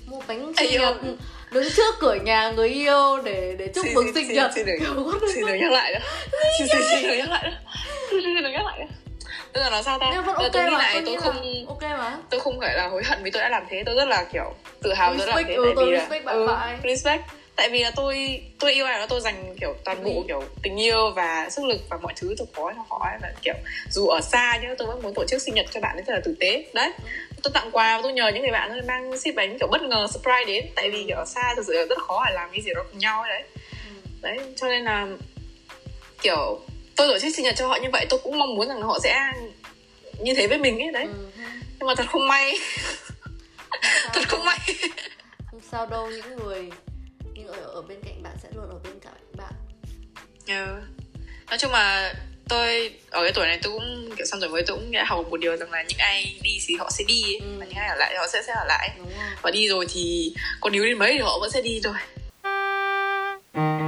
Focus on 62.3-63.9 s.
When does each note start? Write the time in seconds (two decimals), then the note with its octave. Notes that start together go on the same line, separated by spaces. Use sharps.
62.45 G4
63.54 D#3